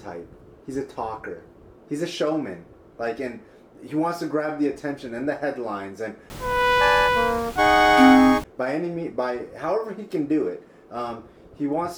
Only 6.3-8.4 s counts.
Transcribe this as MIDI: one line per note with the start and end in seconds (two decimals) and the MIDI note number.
6.42 7.39 71
6.80 7.06 74
6.80 7.06 80
6.80 7.06 81
7.16 7.48 58
7.58 8.37 63
7.58 8.37 68
7.58 8.15 78
7.58 8.37 85
7.97 8.31 60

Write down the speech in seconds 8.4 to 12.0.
by any means, by however he can do it, um, he wants